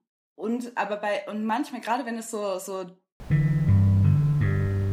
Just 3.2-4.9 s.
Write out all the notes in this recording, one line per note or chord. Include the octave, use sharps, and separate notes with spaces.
D3 E3
G2
D3
G2